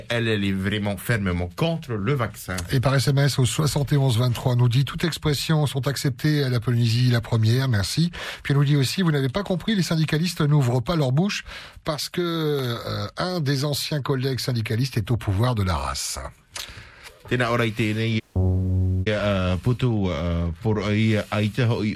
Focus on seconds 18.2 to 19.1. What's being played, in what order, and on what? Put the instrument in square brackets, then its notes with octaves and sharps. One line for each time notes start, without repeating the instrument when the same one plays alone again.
[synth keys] F#2